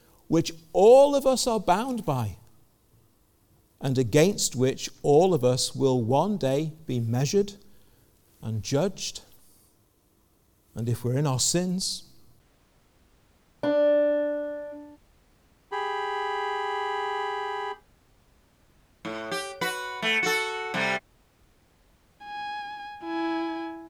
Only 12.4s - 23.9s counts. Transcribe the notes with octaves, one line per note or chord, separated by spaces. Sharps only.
D4
G4 G#4 B5
A2
G4
F#4 B4
A3
F#4 A4
C3 G3
G#5
E4 G#5